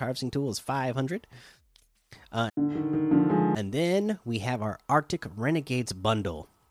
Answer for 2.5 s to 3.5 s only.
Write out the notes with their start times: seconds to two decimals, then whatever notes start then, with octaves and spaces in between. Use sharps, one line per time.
2.57 D3
2.75 D#3
2.93 D#3
3.11 D3 F3
3.29 F3 G#3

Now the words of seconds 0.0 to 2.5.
harvesting tool is 500. Uh,